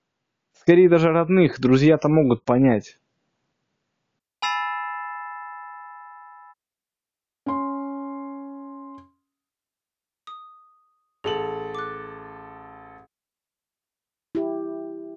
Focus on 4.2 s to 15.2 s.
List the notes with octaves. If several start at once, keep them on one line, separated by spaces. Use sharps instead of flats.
G#5 B5 E6 A6 C7 E7
C#4 C6
D#6
A1 G#4 A4 F#7
D6 F#6
E4 G4